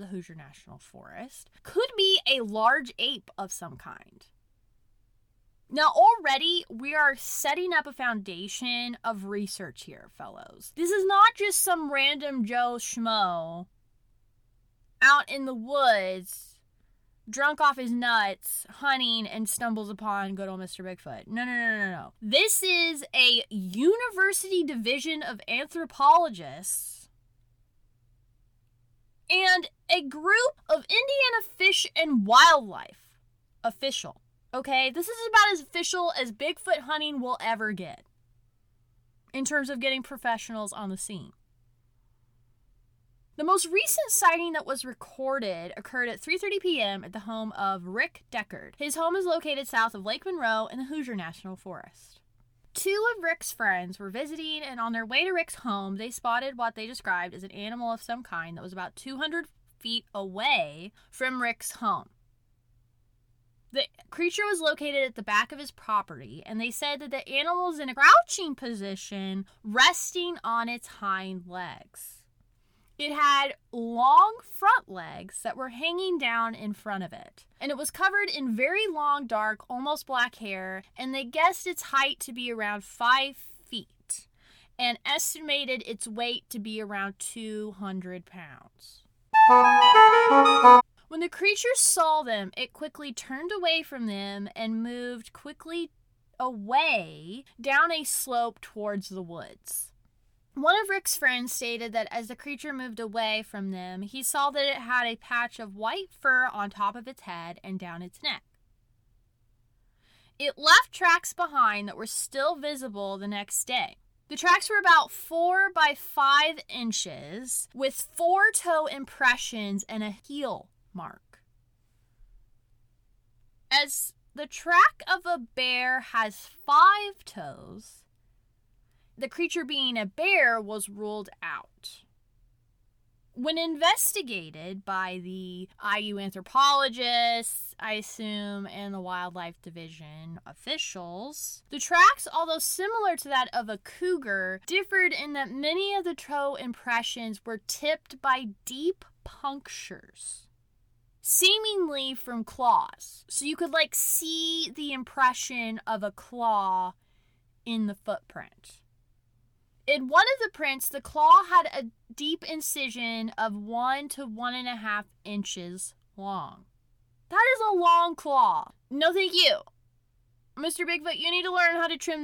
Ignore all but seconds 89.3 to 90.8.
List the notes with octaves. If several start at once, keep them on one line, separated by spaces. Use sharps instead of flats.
A5
B3
G#5
B5
A4
A#4
C#4
D#6
B3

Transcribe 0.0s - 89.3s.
the Hoosier National Forest, could be a large ape of some kind. Now, already we are setting up a foundation of research here, fellows. This is not just some random Joe Schmo out in the woods drunk off his nuts, hunting, and stumbles upon good old Mr. Bigfoot. No, no, no, no, no. This is a university division of anthropologists and a group of Indiana Fish and Wildlife official. Okay, this is about as official as Bigfoot hunting will ever get in terms of getting professionals on the scene. The most recent sighting that was recorded occurred at 3:30 p.m. at the home of Rick Deckard. His home is located south of Lake Monroe in the Hoosier National Forest. Two of Rick's friends were visiting, and on their way to Rick's home, they spotted what they described as an animal of some kind that was about 200 feet away from Rick's home. The creature was located at the back of his property, and they said that the animal was in a crouching position, resting on its hind legs. It had long front legs that were hanging down in front of it, and it was covered in very long, dark, almost black hair, and they guessed its height to be around five feet and estimated its weight to be around 200 pounds.